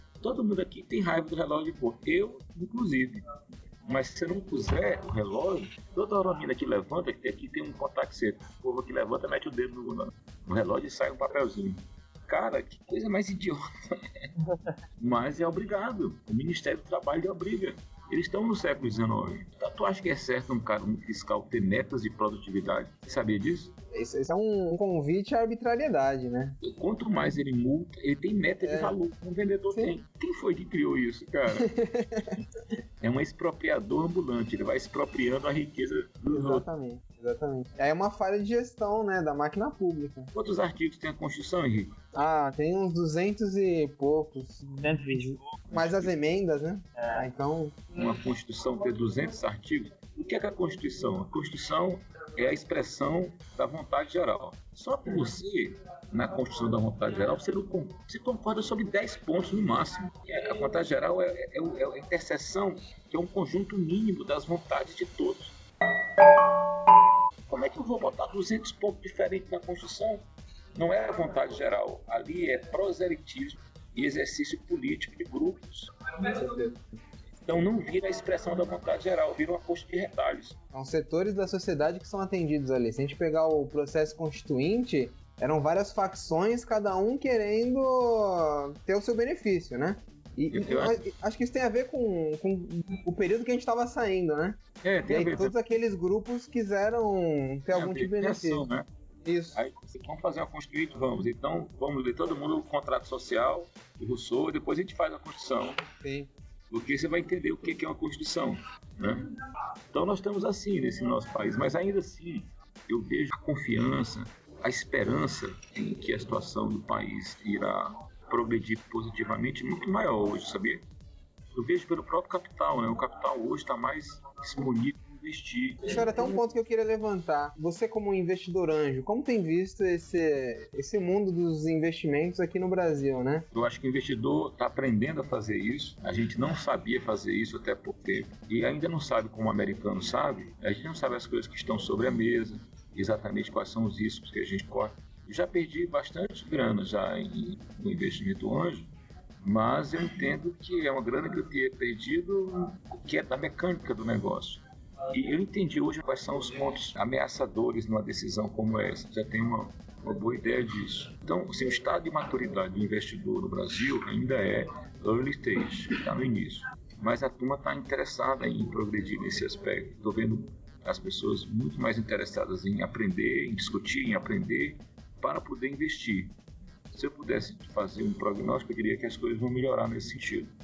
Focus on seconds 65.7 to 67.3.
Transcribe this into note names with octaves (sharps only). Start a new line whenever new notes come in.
F5
D5 G#5 A5
C#6
A5 B5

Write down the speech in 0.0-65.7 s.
Todo mundo aqui tem raiva do relógio de ponto. Eu, inclusive. Mas se você não puser o relógio, toda hora a mina que levanta, que aqui tem um contato seco. O povo que levanta mete o dedo no, no relógio e sai um papelzinho. Cara, que coisa mais idiota. Mas é obrigado. O Ministério do Trabalho obriga. Eles estão no século XIX. Então, tu acha que é certo um cara, um fiscal, ter metas de produtividade? Você sabia disso? Isso, isso é um, convite à arbitrariedade, né? Quanto mais ele multa, ele tem meta de É. valor. Um vendedor Sim. tem. Quem foi que criou isso, cara? é um expropriador ambulante. Ele vai expropriando a riqueza dos outros. Exatamente. É uma falha de gestão, né, da máquina pública. Quantos artigos tem a Constituição, Henrique? Ah, tem uns 200 e poucos. 220. Mais as emendas, né? Ah, então, Uma Constituição ter 200 artigos. O que é, que é a Constituição? A Constituição é a expressão da vontade geral. Só que você, na Constituição da vontade geral, você, não, você concorda sobre 10 pontos no máximo. A vontade geral é, é, é a interseção, que é um conjunto mínimo das vontades de todos.